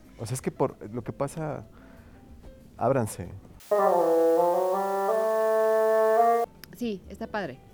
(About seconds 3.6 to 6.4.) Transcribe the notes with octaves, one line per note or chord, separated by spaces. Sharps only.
G#3
G3
F#3
F3
E3
F3
F#3
G3
A3
A#3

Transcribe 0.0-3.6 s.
O sea, es que por lo que pasa, ábranse.